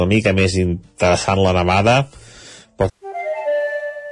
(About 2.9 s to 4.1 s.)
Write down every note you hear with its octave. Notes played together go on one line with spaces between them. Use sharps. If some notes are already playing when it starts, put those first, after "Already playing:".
G4
F5
D#5
A5
D5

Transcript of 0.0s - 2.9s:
una mica més interessant la nevada, però